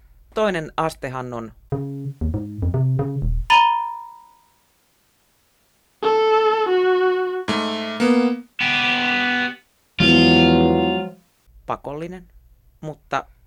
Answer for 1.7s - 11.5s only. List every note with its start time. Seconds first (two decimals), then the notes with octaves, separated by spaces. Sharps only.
1.72 C#3
2.21 D#2
2.34 G#2
2.62 F2
2.74 C3
2.99 C#3
3.22 D#1
3.50 A#5 B5 A6 D#7 G7
6.03 A4
6.69 F#4
7.48 G#2 A3
8.00 A#3 B3
8.61 B3 G4
10.00 E2 F3 F#3 G#3 F4